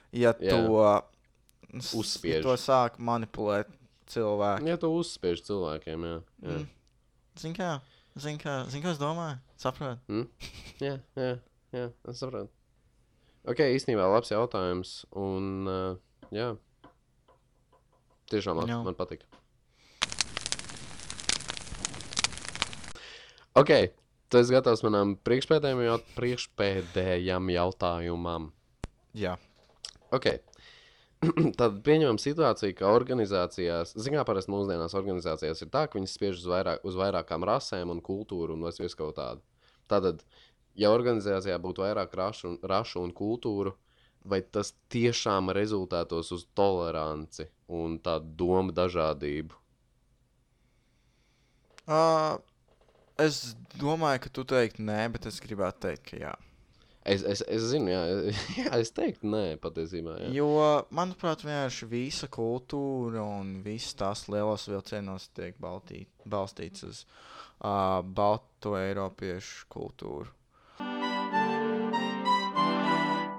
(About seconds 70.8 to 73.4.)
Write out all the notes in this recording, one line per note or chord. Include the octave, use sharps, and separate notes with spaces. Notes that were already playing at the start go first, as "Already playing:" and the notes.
Already playing: G3 B3 D4
B5
D3 G3 A#3 D4 A5
G3 C4 A#5
B5
E3 G3 B3 D4 C6
B5